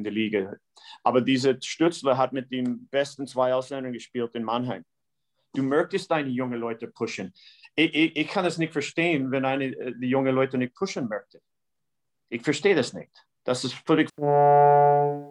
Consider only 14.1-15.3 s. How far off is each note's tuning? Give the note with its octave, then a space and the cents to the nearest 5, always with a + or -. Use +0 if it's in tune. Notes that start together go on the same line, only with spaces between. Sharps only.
D3 -30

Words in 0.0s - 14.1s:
der Liga. Aber dieser Stützler hat mit den besten zwei Ausländern gespielt in Mannheim. Du möchtest deine jungen Leute pushen. Ich, ich, ich kann es nicht verstehen, wenn eine äh, die junge Leute nicht pushen möchte. Ich verstehe das nicht. Das ist völlig